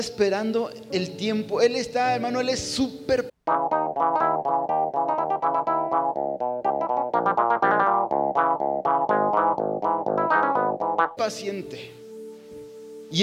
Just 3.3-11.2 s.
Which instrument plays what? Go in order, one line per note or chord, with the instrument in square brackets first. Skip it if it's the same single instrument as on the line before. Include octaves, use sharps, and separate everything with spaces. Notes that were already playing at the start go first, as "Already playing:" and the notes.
[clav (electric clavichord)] C#3 E3 D#4
D#2 D#4
C#3 E3
D#4
D#2 E4
C#3 E3
D#2 G4
C#3 E3
D#4
D#2 E4
G4
C#3 E3 E4
E4
D#2 E4
C#3 E3
C#2
B2
C#2 G4
E4
B2
C#4
A#1 A#3
G3
A#2 G#3
A#3
A#1 G3
G#3
G3
A#2
C#2
C#3 E3
C#2
C#3 E3
G#1 G#3
G#2 E3
G#1
G#2 E3
G#1
E4
G#2 E3 D#4
C#4
G#1 B3
G#2 E3
E3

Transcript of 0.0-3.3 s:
esperando el tiempo. Él está, hermano, él es súper